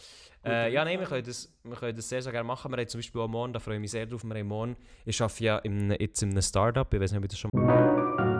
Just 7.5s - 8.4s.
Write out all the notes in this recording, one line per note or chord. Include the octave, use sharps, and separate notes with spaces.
C2 G#2 B2 G#3 D#4 C#6
D4 D#4 F4 F#4 B4 C#5
D6
F#2 A2 F#4 F5 F6